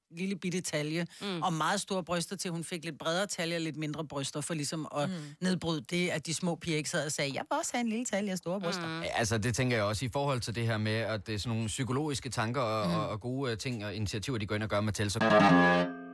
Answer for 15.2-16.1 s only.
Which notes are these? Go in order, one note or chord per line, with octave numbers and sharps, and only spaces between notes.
A2
G#2
G2
F2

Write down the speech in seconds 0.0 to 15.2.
lille bitte talje, mm. og meget store bryster, til hun fik lidt bredere talje og lidt mindre bryster, for ligesom at mm. nedbryde det, at de små piger ikke sad og sagde, jeg vil også have en lille talje og store bryster. Mm. Altså, det tænker jeg også i forhold til det her med, at det er sådan nogle psykologiske tanker og, mm. og, og gode øh, ting og initiativer, de går ind og gør med til, så